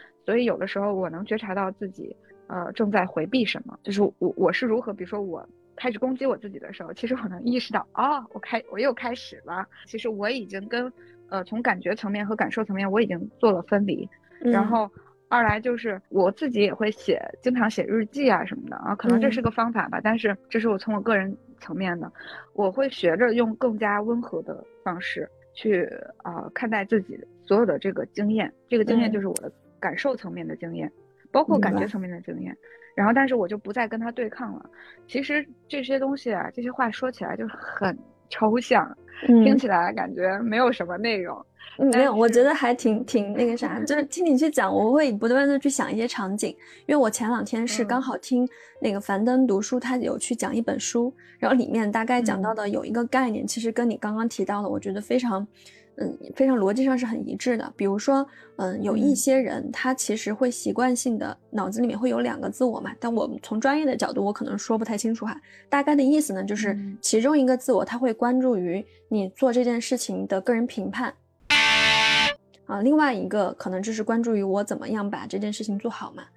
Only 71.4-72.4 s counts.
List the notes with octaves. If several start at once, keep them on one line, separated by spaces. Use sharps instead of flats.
A3 D4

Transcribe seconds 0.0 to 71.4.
所以有的时候我能觉察到自己，呃，正在回避什么，就是我我是如何，比如说我开始攻击我自己的时候，其实我能意识到，哦，我开我又开始了，其实我已经跟，呃，从感觉层面和感受层面我已经做了分离，然后。二来就是我自己也会写，经常写日记啊什么的啊，可能这是个方法吧。但是这是我从我个人层面的，我会学着用更加温和的方式去啊看待自己所有的这个经验。这个经验就是我的感受层面的经验，包括感觉层面的经验。然后，但是我就不再跟他对抗了。其实这些东西啊，这些话说起来就很抽象，听起来感觉没有什么内容。没有，我觉得还挺挺那个啥，就是听你去讲，我会不断的去想一些场景。因为我前两天是刚好听那个樊登读书，他有去讲一本书，然后里面大概讲到的有一个概念，其实跟你刚刚提到的，我觉得非常，嗯，非常逻辑上是很一致的。比如说，嗯，有一些人他其实会习惯性的脑子里面会有两个自我嘛，但我们从专业的角度，我可能说不太清楚哈。大概的意思呢，就是其中一个自我他会关注于你做这件事情的个人评判。